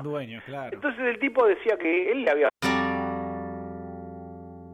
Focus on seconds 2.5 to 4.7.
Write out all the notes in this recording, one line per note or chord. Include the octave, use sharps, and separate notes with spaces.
F2 G3 F#4 D5 A#5